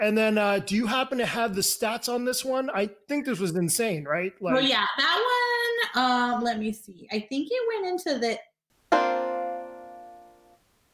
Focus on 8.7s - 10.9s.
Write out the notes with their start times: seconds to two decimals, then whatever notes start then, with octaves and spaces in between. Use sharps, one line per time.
8.92 A#3 C4 D4 F4 C5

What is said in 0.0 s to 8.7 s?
And then uh, do you happen to have the stats on this one? I think this was insane, right? oh yeah that one um let me see i think it went into the